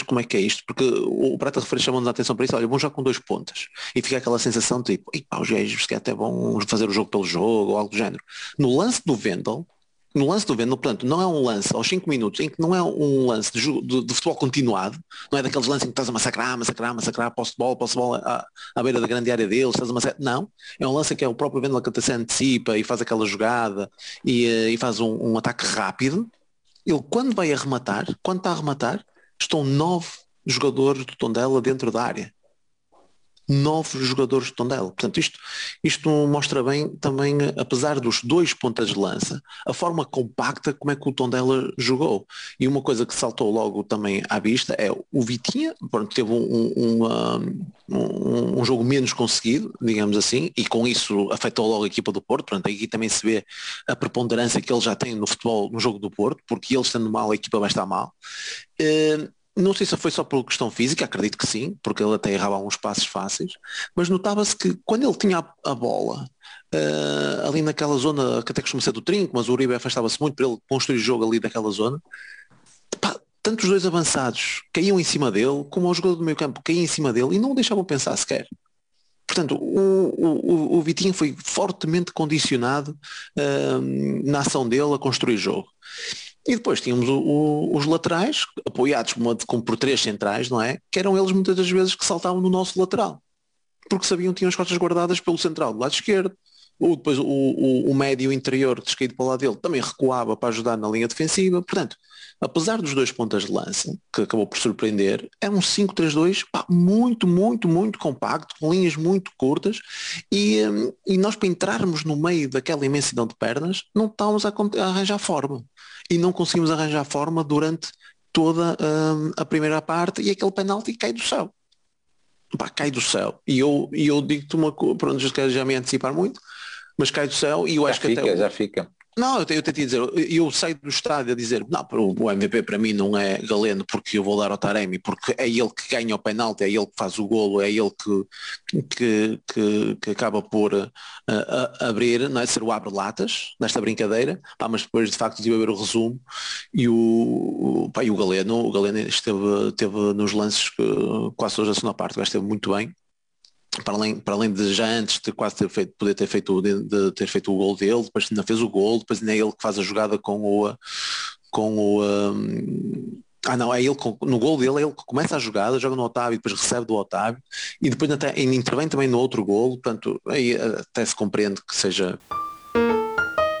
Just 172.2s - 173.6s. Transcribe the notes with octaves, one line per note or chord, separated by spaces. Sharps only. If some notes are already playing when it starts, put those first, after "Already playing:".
D6
A#3
A4
F6
D#5